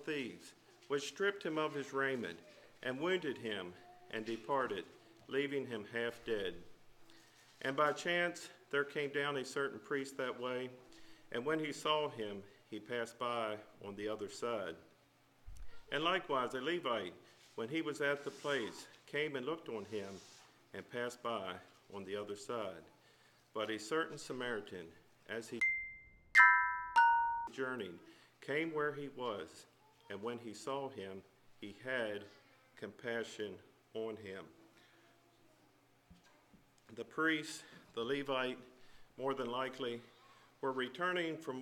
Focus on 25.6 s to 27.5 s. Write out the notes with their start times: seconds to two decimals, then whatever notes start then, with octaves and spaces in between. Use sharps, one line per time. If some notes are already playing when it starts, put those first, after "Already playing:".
25.61 C7
26.35 B5 E6 G6 A6 A#6 C7
26.96 A#5 F#6